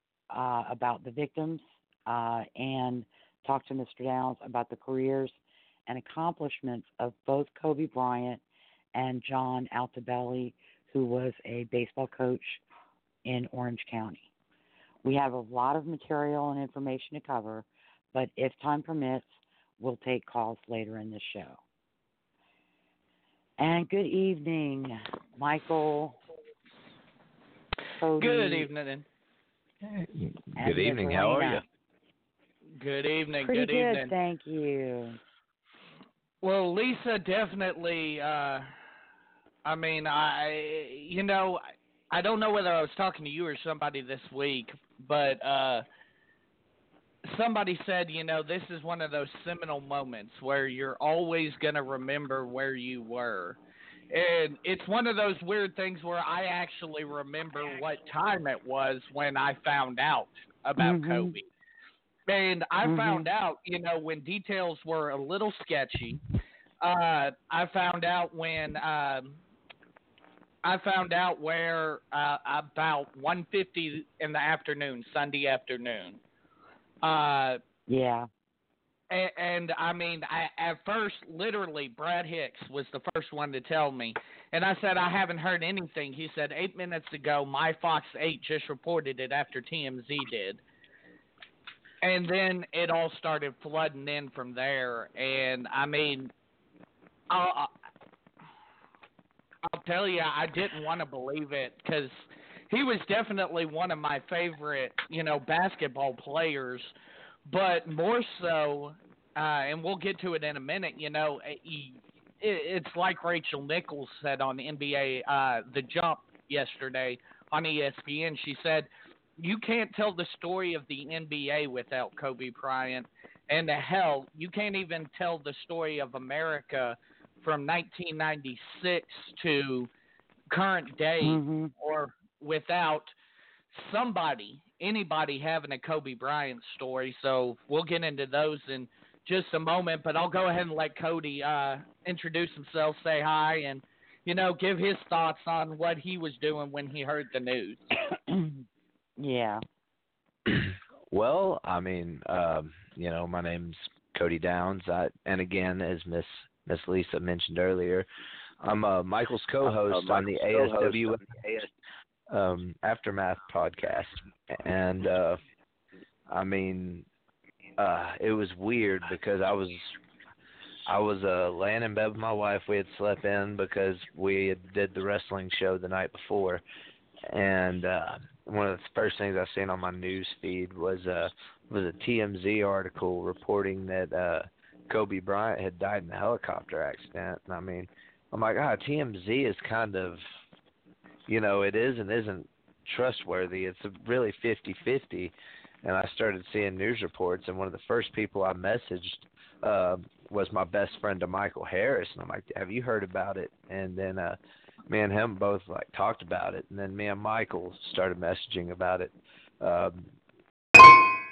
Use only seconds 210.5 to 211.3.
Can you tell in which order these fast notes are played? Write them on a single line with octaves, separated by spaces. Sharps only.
D#7 C6 C#7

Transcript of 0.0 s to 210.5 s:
uh, about the victims uh, and talk to Mr. Downs about the careers and accomplishments of both Kobe Bryant and John Altobelli, who was a baseball coach in Orange County. We have a lot of material and information to cover, but if time permits, we'll take calls later in the show. And good evening, Michael. Cody, good evening. Good evening. How are you? Good evening. Pretty good, good evening. Thank you. Well, Lisa, definitely. Uh, I mean, I you know, I don't know whether I was talking to you or somebody this week, but uh, somebody said, you know, this is one of those seminal moments where you're always going to remember where you were. And it's one of those weird things where I actually remember what time it was when I found out about mm-hmm. Kobe. And I mm-hmm. found out, you know, when details were a little sketchy. Uh, I found out when um, I found out where uh, about 1:50 in the afternoon, Sunday afternoon. Uh, yeah. And, and I mean, I, at first, literally, Brad Hicks was the first one to tell me, and I said I haven't heard anything. He said eight minutes ago, my Fox Eight just reported it after TMZ did. And then it all started flooding in from there, and I mean, I, I'll tell you, I didn't want to believe it because he was definitely one of my favorite, you know, basketball players. But more so, uh, and we'll get to it in a minute. You know, eh, he, it's like Rachel Nichols said on the NBA uh, The Jump yesterday on ESPN. She said, "You can't tell the story of the NBA without Kobe Bryant, and the hell, you can't even tell the story of America." From 1996 to current day mm-hmm. or without somebody, anybody having a Kobe Bryant story. So we'll get into those in just a moment, but I'll go ahead and let Cody uh, introduce himself, say hi, and you know, give his thoughts on what he was doing when he heard the news. yeah. Well, I mean, um, you know, my name's Cody Downs. I, and again, as Miss Miss Lisa mentioned earlier. I'm uh, Michael's co-host uh, on the ASW um, aftermath podcast, and uh, I mean, uh, it was weird because I was I was uh, laying in bed with my wife. We had slept in because we had did the wrestling show the night before, and uh, one of the first things I seen on my news feed was uh was a TMZ article reporting that uh Kobe Bryant had died in a helicopter accident. And I mean, I'm like, ah, TMZ is kind of, you know, it is and isn't trustworthy. It's really fifty-fifty. And I started seeing news reports, and one of the first people I messaged uh, was my best friend, Michael Harris, and I'm like, "Have you heard about it?" And then uh, me and him both like talked about it, and then me and Michael started messaging about it. Um,